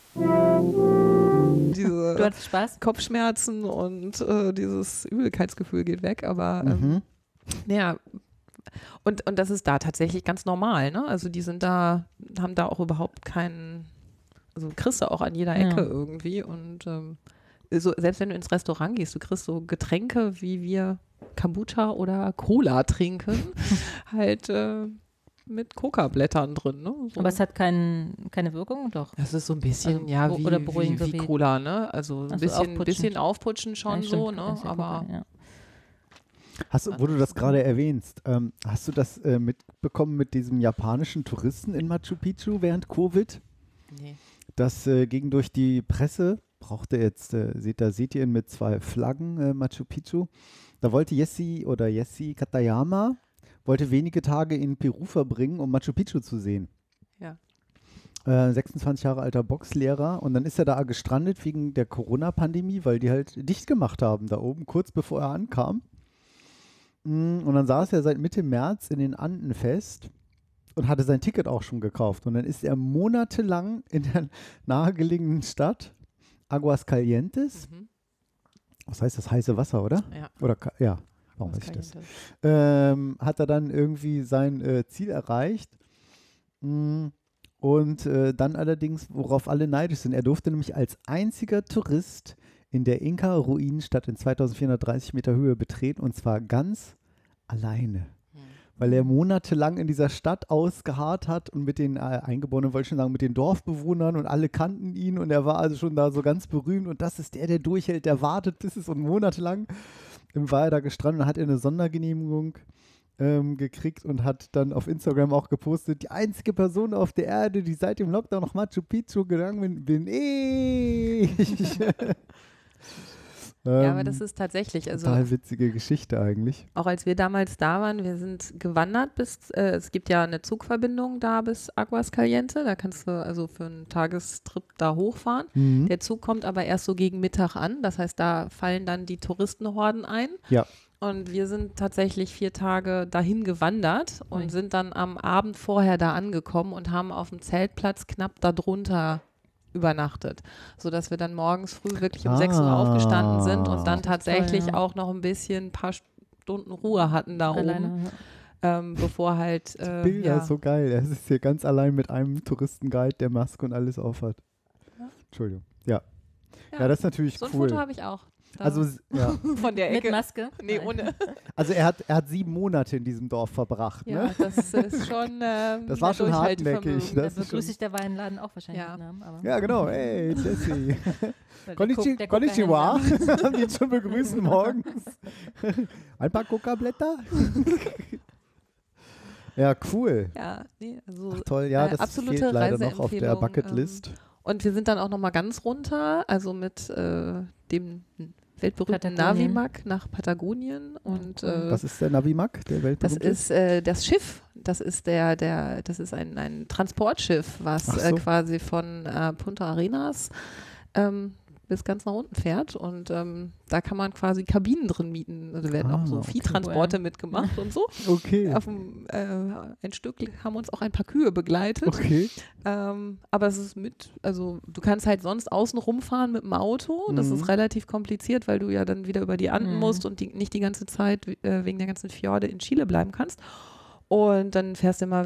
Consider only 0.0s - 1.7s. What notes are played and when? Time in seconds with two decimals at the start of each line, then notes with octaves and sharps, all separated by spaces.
0.17 C2 C3 F3 E4
0.73 A#1 A2 F3 G4
1.30 E2 D3 F3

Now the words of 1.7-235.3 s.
diese? Kopfschmerzen und äh, dieses Übelkeitsgefühl geht weg. Aber ähm, Mhm. ja, und, und das ist da tatsächlich ganz normal. Ne? Also die sind da, haben da auch überhaupt keinen, also kriegst du auch an jeder Ja. Ecke irgendwie. Und ähm, so, selbst wenn du ins Restaurant gehst, du kriegst so Getränke, wie wir Kombucha oder Cola trinken, halt äh, mit Coca-Blättern drin. Ne? So. Aber es hat kein, keine Wirkung? Doch. das ist so ein bisschen, Also, ja, wie, oder wie, wie wie- Cola, ne? Also ein Ach so, bisschen, aufputschen. bisschen aufputschen schon Ja, stimmt, so, ne? ja Aber Coca, ja. Hast du, wo du das gerade erwähnst, ähm, hast du das äh, mitbekommen mit diesem japanischen Touristen in Machu Picchu während Covid? nee. Das äh, ging durch die Presse, brauchte jetzt, äh, seht, da seht ihr ihn mit zwei Flaggen, äh, Machu Picchu. Da wollte Yessi oder Yessi Katayama, wollte wenige Tage in Peru verbringen, um Machu Picchu zu sehen. Ja. Äh, 26 Jahre alter Boxlehrer und dann ist er da gestrandet wegen der Corona-Pandemie, weil die halt dicht gemacht haben da oben, kurz bevor er ankam. Mm, Und dann saß er seit Mitte März in den Anden fest und hatte sein Ticket auch schon gekauft. Und dann ist er monatelang in der nahegelegenen Stadt Aguascalientes. Mhm. Was heißt das? Heiße Wasser, oder? Ja. Oder ja, warum weiß ich das? ähm, hat er dann irgendwie sein äh, Ziel erreicht. Mm, Und äh, dann allerdings, worauf alle neidisch sind, er durfte nämlich als einziger Tourist in der Inka-Ruinenstadt in 2430 Meter Höhe betreten und zwar ganz alleine. Weil er monatelang in dieser Stadt ausgeharrt hat und mit den äh, Eingeborenen, wollte ich schon sagen, mit den Dorfbewohnern und alle kannten ihn und er war also schon da so ganz berühmt und das ist der, der durchhält, der wartet bis es und monatelang war er da gestrandet und hat eine Sondergenehmigung ähm, gekriegt und hat dann auf Instagram auch gepostet, die einzige Person auf der Erde, die seit dem Lockdown nach Machu Picchu gegangen bin, bin ich. Ja, Ähm, aber das ist tatsächlich, also total witzige Geschichte eigentlich. auch als wir damals da waren, wir sind gewandert bis, äh, es gibt ja eine Zugverbindung da bis Aguascaliente, da kannst du also für einen Tagestrip da hochfahren. Mhm. Der Zug kommt aber erst so gegen Mittag an, das heißt, da fallen dann die Touristenhorden ein. Ja. Und wir sind tatsächlich vier Tage dahin gewandert und Ui. sind dann am Abend vorher da angekommen und haben auf dem Zeltplatz knapp darunter übernachtet, sodass wir dann morgens früh wirklich um 6 Uhr Ah. aufgestanden sind und dann ist toll, tatsächlich ja. auch noch ein bisschen ein paar Stunden Ruhe hatten da oben, Alleine. ähm, bevor halt äh, Bilder ja. ist so geil. Er ist hier ganz allein mit einem Touristenguide, der Maske und alles aufhat. Entschuldigung. Ja. ja. das ist natürlich so ein cool. Foto habe ich auch. Da Also, s- ja. von der Mit Ecke. Maske? Nee, Nein. ohne. also er hat, er hat sieben Monate in diesem Dorf verbracht. Ja, Ne? das ist schon. Ähm, Das war schon Da Das ist begrüßt sich der Weinladen auch wahrscheinlich Ja. mit Namen. Aber Ja, genau. Hey, Jesse. Konnichi Konnichiwa. Ihn schon begrüßen morgens? Ein paar Coca-Blätter? ja, cool. Ja, nee, also Ach toll, ja, äh, das absolute fehlt leider noch auf der Bucketlist. Ähm, und wir sind dann auch noch mal ganz runter, also mit äh, dem weltberühmten. Navimac nach Patagonien und äh, Was ist der Navimac, der das weltberühmte? ist äh, das Schiff. Das ist der, der, das ist ein, ein Transportschiff, was äh, so. quasi von äh, Punta Arenas ähm, bis ganz nach unten fährt und ähm, da kann man quasi Kabinen drin mieten. Also werden Ah, auch so okay. Viehtransporte mitgemacht und so. Okay. Auf dem, äh, ein Stück haben uns auch ein paar Kühe begleitet. Okay. Ähm, aber es ist mit, also du kannst halt sonst außen rumfahren mit dem Auto. Das Mhm. ist relativ kompliziert, weil du ja dann wieder über die Anden Mhm. musst und die, nicht die ganze Zeit äh, wegen der ganzen Fjorde in Chile bleiben kannst. Und dann fährst du immer